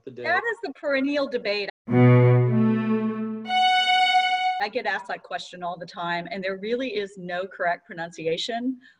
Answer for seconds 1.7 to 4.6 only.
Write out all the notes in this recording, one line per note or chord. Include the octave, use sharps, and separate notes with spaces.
B2
A3
F#5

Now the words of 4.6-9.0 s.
I get asked that question all the time, and there really is no correct pronunciation.